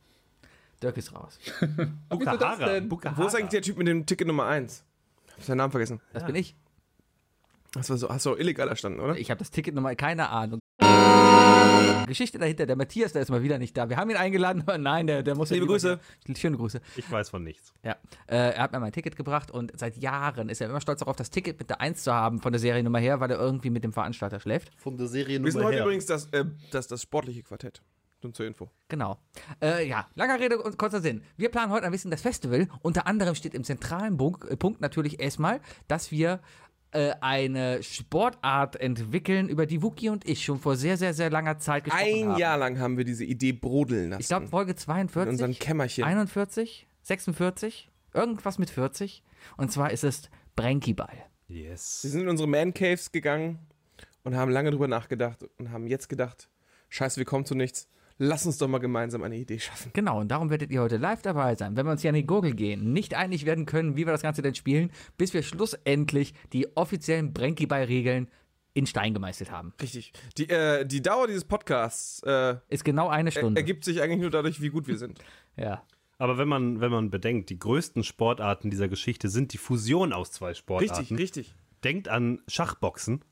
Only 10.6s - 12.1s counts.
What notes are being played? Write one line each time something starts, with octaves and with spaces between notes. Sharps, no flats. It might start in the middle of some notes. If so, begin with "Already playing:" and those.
G#2 G3 B3 A#5 F6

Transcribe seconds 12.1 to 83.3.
Geschichte dahinter, der Matthias, der ist mal wieder nicht da. Wir haben ihn eingeladen, aber nein, der, der muss ja Liebe lieber Grüße. hier. Schöne Grüße. Ich weiß von nichts. Ja, äh, er hat mir mein Ticket gebracht und seit Jahren ist er immer stolz darauf, das Ticket mit der 1 zu haben von der Seriennummer her, weil er irgendwie mit dem Veranstalter schläft. Von der Serie Wir sind heute her. übrigens das, äh, das, das sportliche Quartett. Nur zur Info. Genau. Äh, ja, langer Rede und kurzer Sinn. Wir planen heute ein bisschen das Festival. Unter anderem steht im zentralen äh, Punkt natürlich erstmal, dass wir äh, eine Sportart entwickeln, über die Wookie und ich schon vor sehr, sehr, sehr langer Zeit gesprochen Ein haben. Jahr lang haben wir diese Idee brodeln lassen. Ich glaube, Folge in 42. unserem Kämmerchen. 41, 46, irgendwas mit 40. Und zwar ist es Brenkyball. Yes. Wir sind in unsere Man Caves gegangen und haben lange drüber nachgedacht und haben jetzt gedacht, scheiße, wir kommen zu nichts. Lass uns doch mal gemeinsam eine Idee schaffen. Genau, und darum werdet ihr heute live dabei sein, wenn wir uns hier an die Gurgel gehen, nicht einig werden können, wie wir das Ganze denn spielen, bis wir schlussendlich die offiziellen Brenkyball-Regeln in Stein gemeißelt haben. Richtig. Die, äh, die Dauer dieses Podcasts äh, Ist genau eine er, Stunde. ergibt sich eigentlich nur dadurch, wie gut wir sind. ja. Aber wenn man, wenn man bedenkt, die größten Sportarten dieser Geschichte sind die Fusion aus zwei Sportarten. Richtig, richtig. Denkt an Schachboxen.